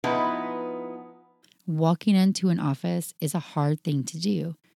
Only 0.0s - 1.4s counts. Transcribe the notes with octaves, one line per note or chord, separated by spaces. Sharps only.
F3 B3 D#4 E4 B4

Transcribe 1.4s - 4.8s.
Walking into an office is a hard thing to do.